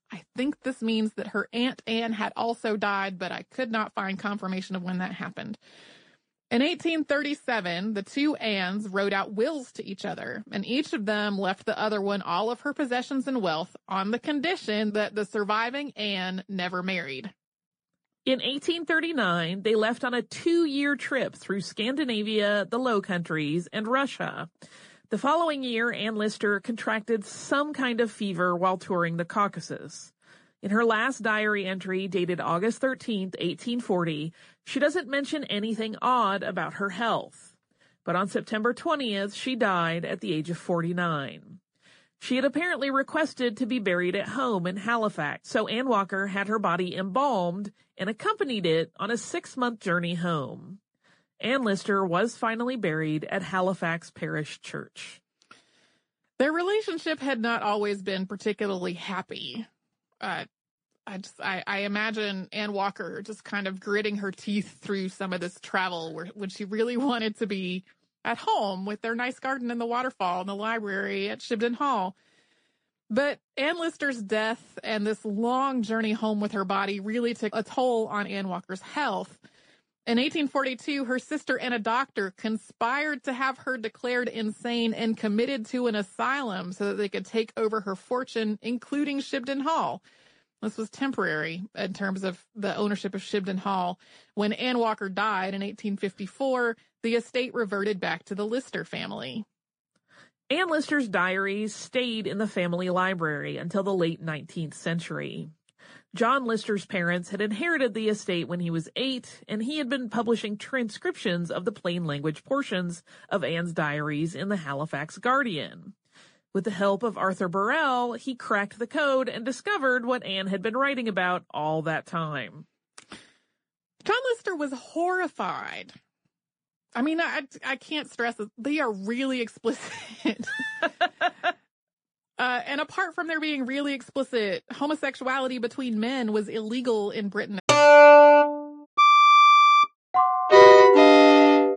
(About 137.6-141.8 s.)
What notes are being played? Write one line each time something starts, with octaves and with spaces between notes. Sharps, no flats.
D4
D6
F#5 C6 D6
F#4 G4 B4 D#5 B5
D4 D#5 F5